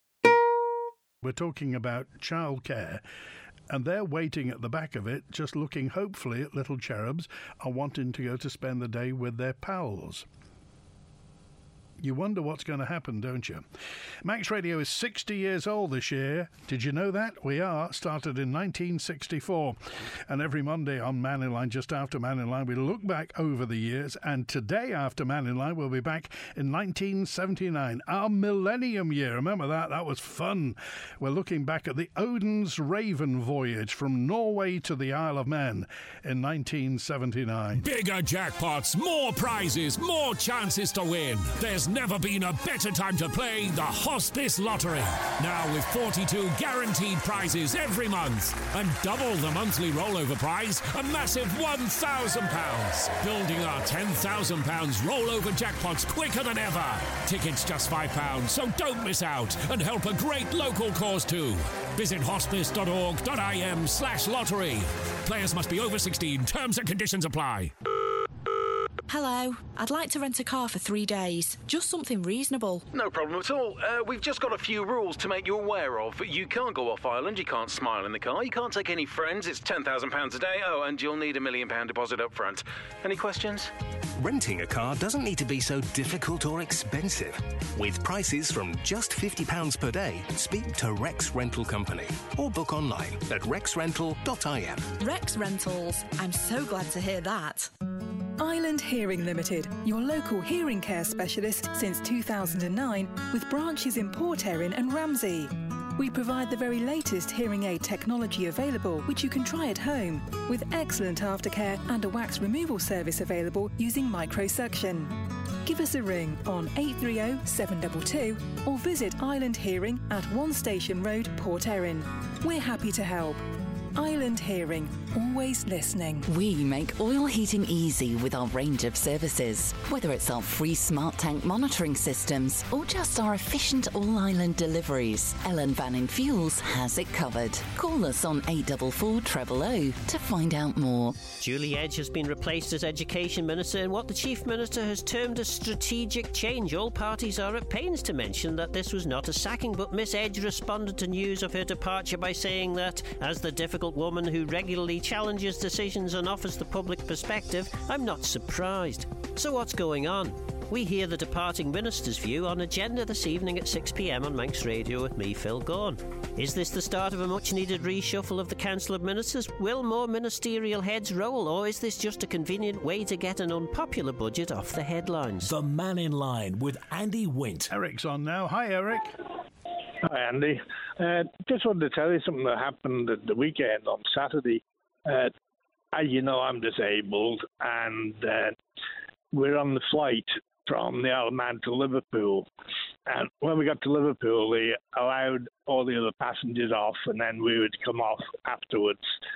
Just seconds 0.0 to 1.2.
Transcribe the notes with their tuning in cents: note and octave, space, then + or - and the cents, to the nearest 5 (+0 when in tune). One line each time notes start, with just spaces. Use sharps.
A#4 +25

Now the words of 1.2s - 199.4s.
We're talking about childcare and they're waiting at the back of it, just looking hopefully at little cherubs are wanting to go to spend the day with their pals. You wonder what's going to happen, don't you? Manx Radio is 60 years old this year. Did you know that? We are. Started in 1964. And every Monday on Mannin Line, just after Mannin Line, we look back over the years. And today, after Mannin Line, we'll be back in 1979, our millennium year. Remember that? That was fun. We're looking back at the Odin's Raven voyage from Norway to the Isle of Man in 1979. Bigger jackpots, more prizes, more chances to win. There's never been a better time to play the Hospice Lottery. Now with 42 guaranteed prizes every month and double the monthly rollover prize, a massive £1,000. Building our £10,000 rollover jackpots quicker than ever. Tickets just £5, so don't miss out and help a great local cause too. Visit hospice.org.im slash lottery. Players must be over 16. Terms and conditions apply. Hello, I'd like to rent a car for three days. Just something reasonable. No problem at all. Uh, we've just got a few rules to make you aware of. You can't go off island, you can't smile in the car, you can't take any friends, it's £10,000 a day, oh, and you'll need a million pound deposit up front. Any questions? Renting a car doesn't need to be so difficult or expensive. With prices from just £50 per day, speak to Rex Rental Company or book online at rexrental.im. Rex Rentals. I'm so glad to hear that. Island Hearing Limited, your local hearing care specialist since 2009 with branches in Port Erin and Ramsey. We provide the very latest hearing aid technology available, which you can try at home, with excellent aftercare and a wax removal service available using microsuction. Give us a ring on 830 722 or visit Island Hearing at One Station Road, Port Erin. We're happy to help. Island Hearing, always listening. We make oil heating easy with our range of services. Whether it's our free smart tank monitoring systems or just our efficient all island deliveries, Ellan Vannin Fuels has it covered. Call us on 844 000 to find out more. Julie Edge has been replaced as Education Minister in what the Chief Minister has termed a strategic change. All parties are at pains to mention that this was not a sacking, but Miss Edge responded to news of her departure by saying that, as the difficult woman who regularly challenges decisions and offers the public perspective, I'm not surprised. So, what's going on? We hear the departing minister's view on agenda this evening at 6pm on Manx Radio with me, Phil Gorn. Is this the start of a much needed reshuffle of the Council of Ministers? Will more ministerial heads roll, or is this just a convenient way to get an unpopular budget off the headlines? The Mannin Line with Andy Wint. Eric's on now. Hi, Eric. Hi, Andy. Uh, just wanted to tell you something that happened at the weekend on Saturday. Uh, as you know, I'm disabled, and uh, we're on the flight from the Isle of Man to Liverpool. And when we got to Liverpool, they allowed all the other passengers off, and then we would come off afterwards.